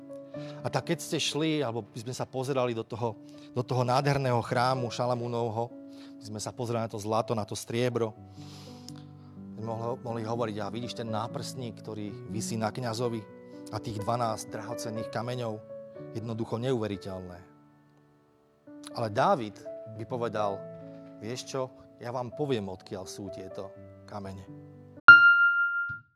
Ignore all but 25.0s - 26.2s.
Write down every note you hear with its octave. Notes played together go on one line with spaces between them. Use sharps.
F6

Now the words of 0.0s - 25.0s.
A tak keď ste šli, alebo by sme sa pozerali do toho, do toho nádherného chrámu Šalamúnovho, by sme sa pozerali na to zlato, na to striebro, mohli, mohli hovoriť, a vidíš ten náprstník, ktorý vysí na kňazovi a tých 12 drahocenných kameňov, jednoducho neuveriteľné. Ale Dávid by povedal, vieš čo, ja vám poviem, odkiaľ sú tieto kamene.